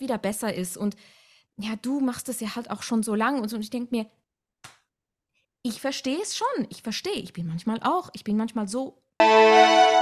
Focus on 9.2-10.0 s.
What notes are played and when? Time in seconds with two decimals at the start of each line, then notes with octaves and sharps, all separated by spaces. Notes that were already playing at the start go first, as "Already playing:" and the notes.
Already playing: A3 E4 A4 A5
9.52 F#5